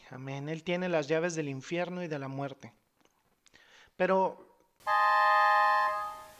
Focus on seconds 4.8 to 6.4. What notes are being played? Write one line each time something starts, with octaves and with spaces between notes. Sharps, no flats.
D#5 G#5 A5 C6